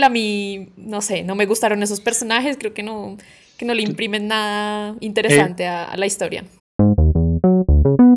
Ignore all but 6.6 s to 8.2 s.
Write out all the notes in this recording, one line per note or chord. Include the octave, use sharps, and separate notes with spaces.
G#2
D#2
E2
F#3
D2
C#3
B3